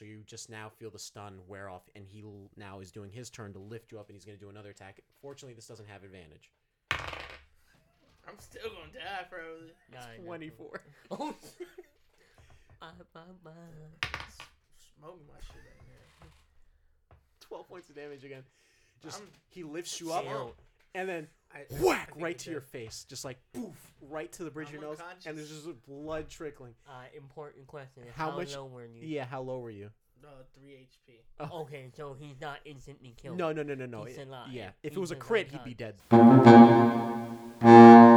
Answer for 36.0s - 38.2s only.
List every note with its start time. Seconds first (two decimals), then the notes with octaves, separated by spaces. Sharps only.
36.12 A#2
36.30 C3
36.46 A#2
37.64 A#2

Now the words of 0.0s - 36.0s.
So you just now feel the stun wear off, and he l- now is doing his turn to lift you up, and he's going to do another attack. Fortunately, this doesn't have advantage. I'm still gonna die, probably. Nine. Twenty-four. Oh. Ah, bah, bah. Smoke my shit right now. 12 points of damage again. Just I'm- he lifts you up Damn. and then I, I- whack I think right he's to your dead. face, just like poof, right to the bridge of I'm your nose, and there's just blood trickling. Uh, important question. How How, much- low were you? Yeah, how low were you? No, three HP. Okay, so he's not instantly killed. No, no, no, no, no. He's It- alive. yeah, if it He's was a crit, he'd be dead conscious.